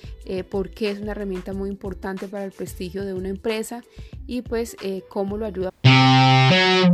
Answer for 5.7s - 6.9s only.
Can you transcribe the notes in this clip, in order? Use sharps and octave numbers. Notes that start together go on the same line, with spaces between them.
C3
F#3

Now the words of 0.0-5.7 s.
eh, por qué es una herramienta muy importante para el prestigio de una empresa y pues cómo lo ayuda